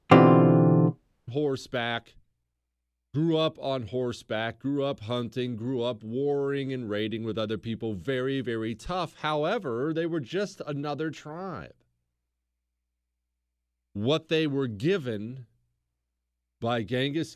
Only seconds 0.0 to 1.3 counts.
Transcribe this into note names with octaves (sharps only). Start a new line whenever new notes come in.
B2 D3 E3 C4 F4 G4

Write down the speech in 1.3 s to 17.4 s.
horseback, grew up on horseback, grew up hunting, grew up warring and raiding with other people, very, very tough. However, they were just another tribe what they were given by Genghis